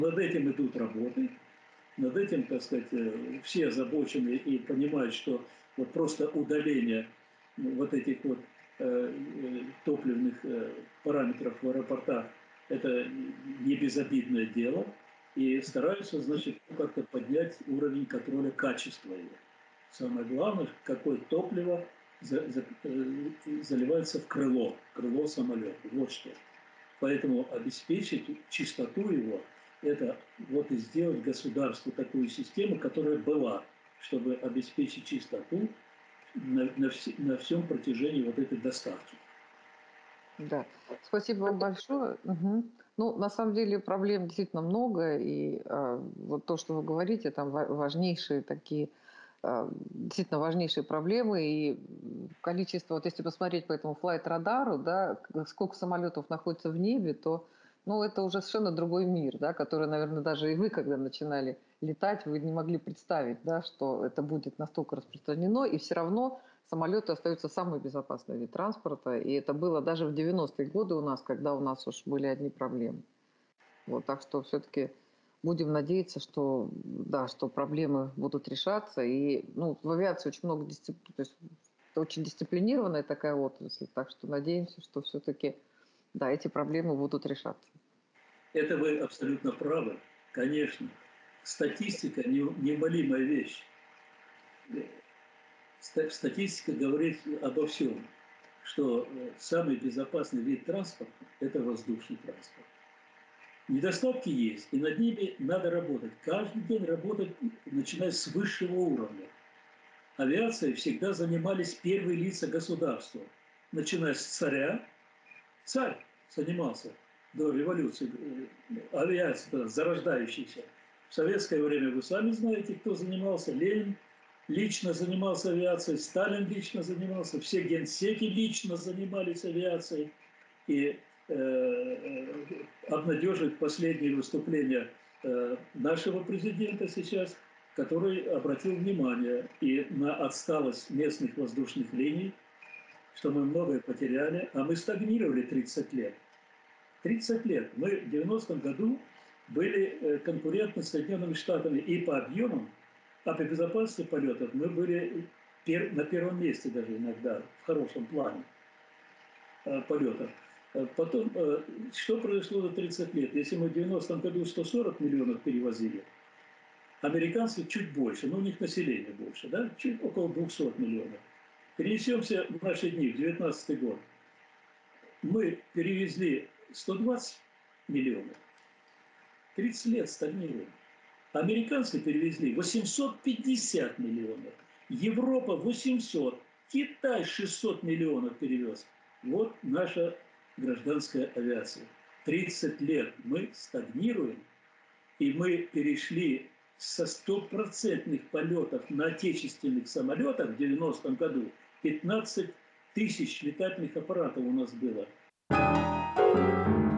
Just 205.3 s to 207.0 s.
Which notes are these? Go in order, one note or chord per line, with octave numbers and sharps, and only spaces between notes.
E1 E3 D4 G5 D#6 D#7
A#5
F#4 G#4 A#4 C5 C#5
F#2 G4
D2 G#2 D#3